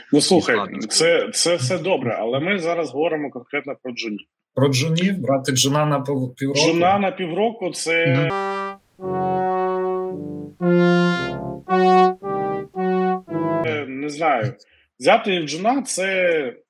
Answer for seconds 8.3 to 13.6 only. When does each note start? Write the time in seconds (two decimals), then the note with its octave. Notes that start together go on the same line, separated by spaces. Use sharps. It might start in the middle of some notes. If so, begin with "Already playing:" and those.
Already playing: G3 G4
9.02 F#2 C#3 E3 F#3 F#4
10.09 G2 D3 F3
10.62 F3 F4
11.16 C#2 C3 F3
11.69 F#3 F#4
12.22 D2 C3 D#3 G3 G4
12.76 F#3 F#4
13.29 G#2 D#3 E3 F#3 E4